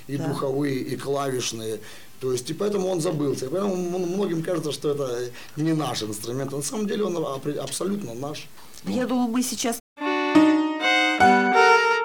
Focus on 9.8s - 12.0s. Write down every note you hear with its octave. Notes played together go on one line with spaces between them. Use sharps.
D4 F#4
D#4
C5 F#5
G3 B3 F#5
A4 A#4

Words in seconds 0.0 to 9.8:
и Да. духовые, и клавишные. То есть, и поэтому он забылся. И поэтому многим кажется, что это не наш инструмент. На самом деле он абсолютно наш. Я думаю, мы сейчас